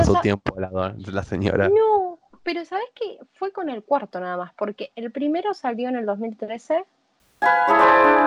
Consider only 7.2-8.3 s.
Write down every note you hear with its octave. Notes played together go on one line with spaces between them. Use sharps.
B4 F5 G#5
E4 G#4 A4 C#5
G#4 C5 D5
D4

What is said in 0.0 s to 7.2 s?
su tiempo la, la señora. No, pero ¿sabes qué? Fue con el cuarto nada más, porque el primero salió en el 2013